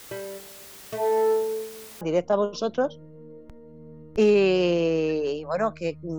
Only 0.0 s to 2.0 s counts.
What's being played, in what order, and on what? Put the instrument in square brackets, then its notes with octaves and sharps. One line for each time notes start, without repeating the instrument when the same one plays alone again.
[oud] G3
A3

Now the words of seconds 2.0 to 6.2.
directo a vosotros y, bueno, que